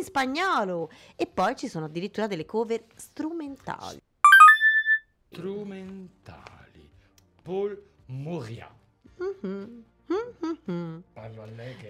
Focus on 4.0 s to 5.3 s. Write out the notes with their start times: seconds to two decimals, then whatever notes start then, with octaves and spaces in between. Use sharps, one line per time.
4.24 D6
4.32 G6
4.40 D#6
4.48 A6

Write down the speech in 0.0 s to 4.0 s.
spagnolo. E poi ci sono addirittura delle cover strumentali.